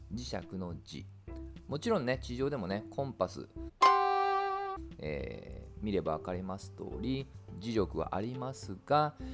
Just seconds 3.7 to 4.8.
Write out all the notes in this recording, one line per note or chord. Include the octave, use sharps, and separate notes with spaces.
G4 F#5 C6